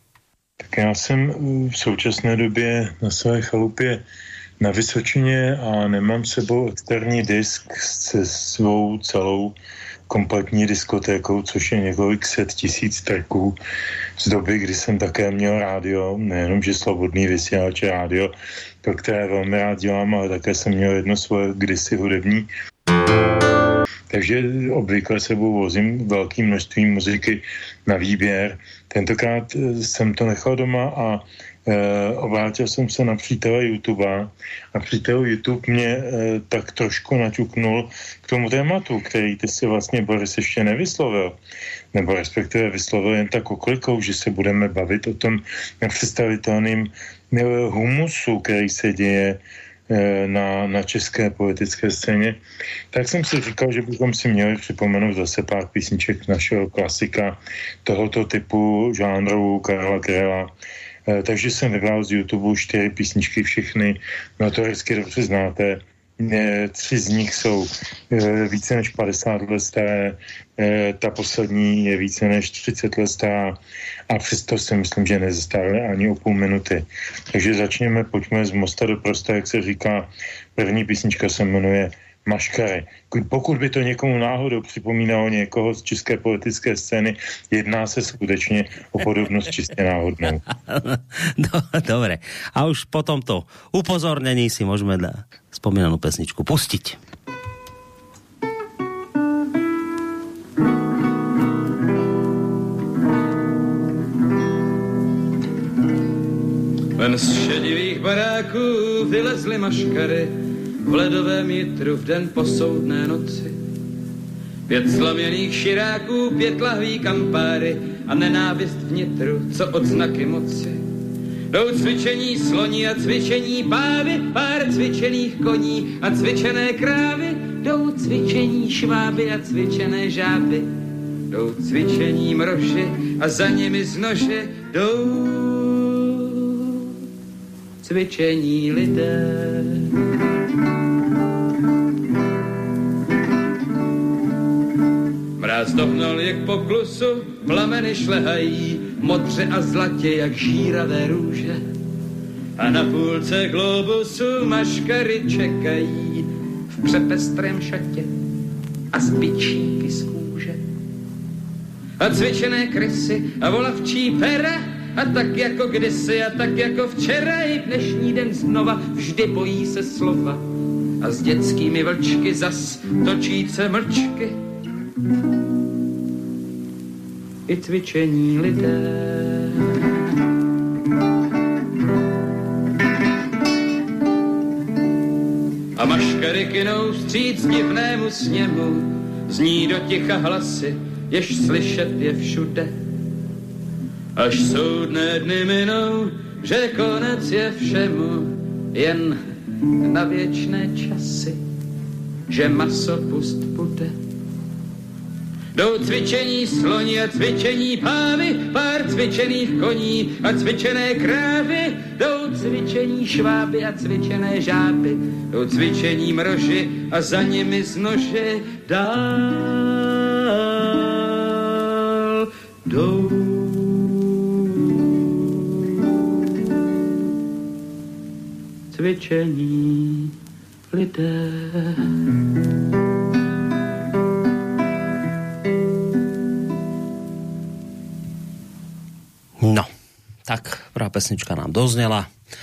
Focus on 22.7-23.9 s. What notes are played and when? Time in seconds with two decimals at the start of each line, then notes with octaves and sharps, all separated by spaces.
22.87 F2
23.07 A2
23.41 D4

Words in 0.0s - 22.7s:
Tak já jsem v současné době na své chalupě na Vysočině a nemám sebou externí disk se svou celou kompletní diskotékou, což je několik set tisíc tracků z doby, kdy jsem také měl rádio, nejenom, že slobodný vysílač rádio, pro které velmi rád dělám, ale také jsem měl jedno svoje kdysi hudební,